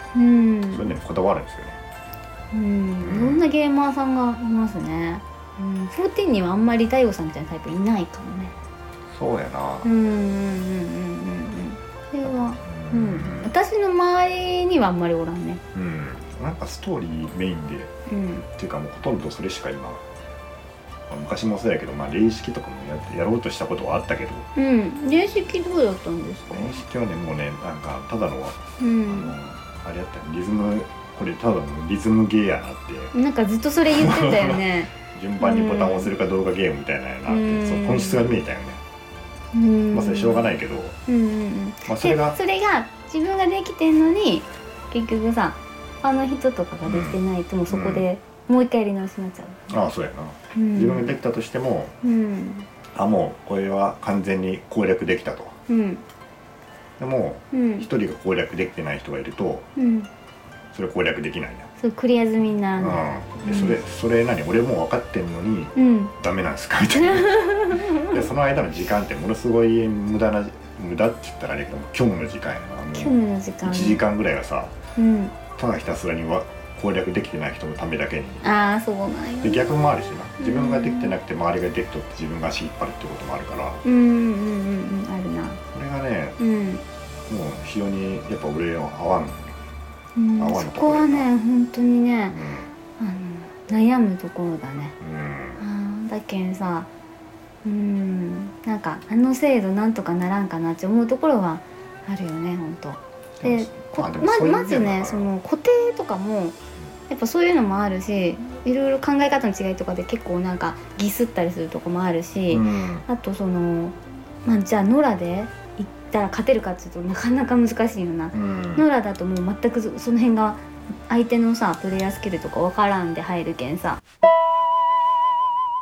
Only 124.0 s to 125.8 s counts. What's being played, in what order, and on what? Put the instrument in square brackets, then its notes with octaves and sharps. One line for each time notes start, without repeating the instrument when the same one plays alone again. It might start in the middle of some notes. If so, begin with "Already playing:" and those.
[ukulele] E5 [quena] B5